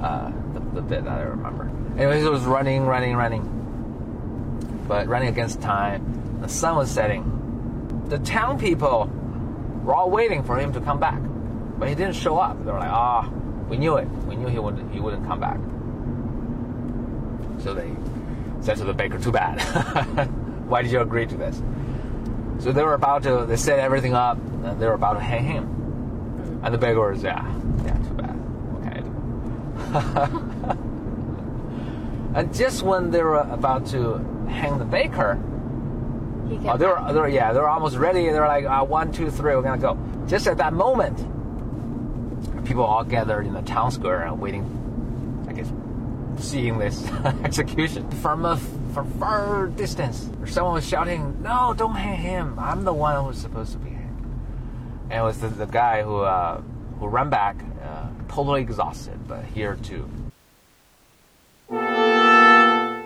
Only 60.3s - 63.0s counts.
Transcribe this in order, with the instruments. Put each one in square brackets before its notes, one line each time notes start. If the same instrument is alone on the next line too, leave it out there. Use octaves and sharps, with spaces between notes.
[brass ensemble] A#2 A#3 B3 G4 A4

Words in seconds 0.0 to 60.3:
uh, the, the bit that I remember. Anyways, he was running, running, running, but running against time. The sun was setting. The town people were all waiting for him to come back, but he didn't show up. They were like, "Ah, we knew it. We knew he wouldn't. He wouldn't come back." So they said to the baker, "Too bad. Why did you agree to this?" So they were about to. They set everything up, and they were about to hang him. And the baker was, "Yeah, yeah, too bad. What can I do?" and just when they were about to hang the baker, he Oh, they're, they were, yeah, they were almost ready. They're like, uh, one, two, three, we're gonna go. Just at that moment, people all gathered in the town square and waiting, I guess, seeing this execution from a from far distance. Someone was shouting, "No, don't hang him! I'm the one who's supposed to be hanged." And it was the, the guy who uh, who ran back, uh, totally exhausted, but here to